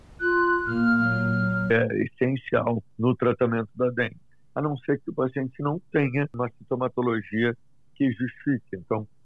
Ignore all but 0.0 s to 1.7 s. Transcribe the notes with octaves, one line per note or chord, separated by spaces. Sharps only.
F4 F#6
A#2 A#3 F6
F#3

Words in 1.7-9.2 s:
é essencial no tratamento da dengue, a não ser que o paciente não tenha uma sintomatologia que justifique. Então,